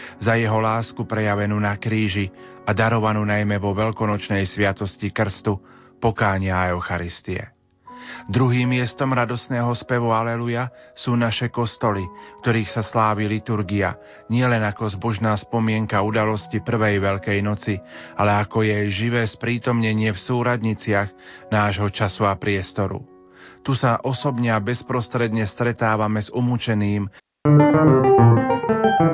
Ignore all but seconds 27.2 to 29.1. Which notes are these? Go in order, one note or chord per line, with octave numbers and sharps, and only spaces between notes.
D3
D4
D#3
C3
G4
A#2
C4
A#4
A3
G5
E3